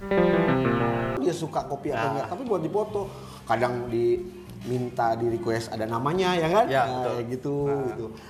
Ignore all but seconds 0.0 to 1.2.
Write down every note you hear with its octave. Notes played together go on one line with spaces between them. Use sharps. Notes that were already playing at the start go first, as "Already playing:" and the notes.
Already playing: G3
G3
F3
E3
C3
A#2
A#2